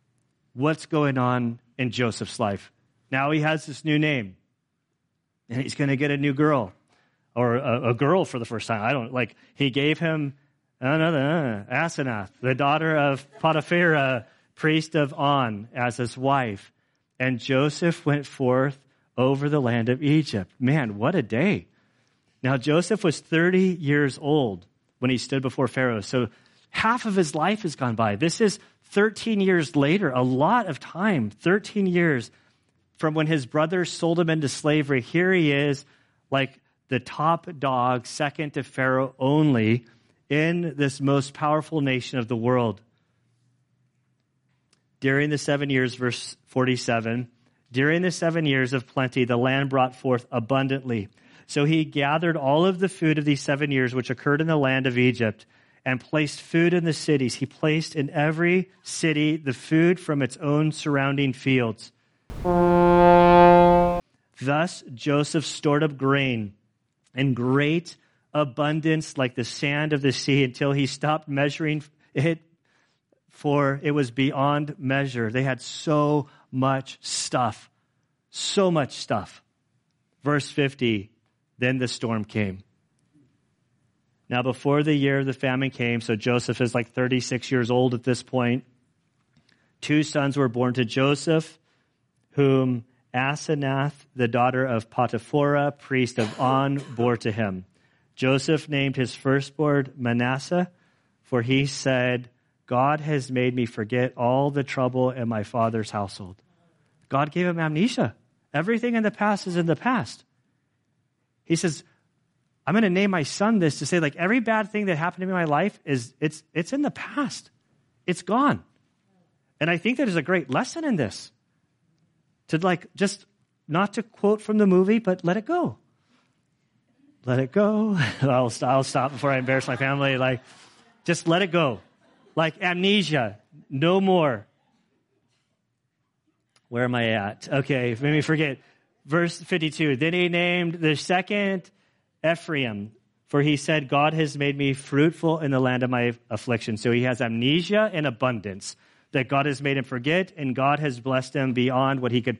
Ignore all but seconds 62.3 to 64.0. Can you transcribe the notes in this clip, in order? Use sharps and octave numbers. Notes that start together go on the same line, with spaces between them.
F3